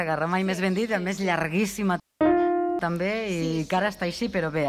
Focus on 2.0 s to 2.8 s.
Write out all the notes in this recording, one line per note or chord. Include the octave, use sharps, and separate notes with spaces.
D#4
F4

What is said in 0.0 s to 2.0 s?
guerra, mai més ben dit, a més llarguíssima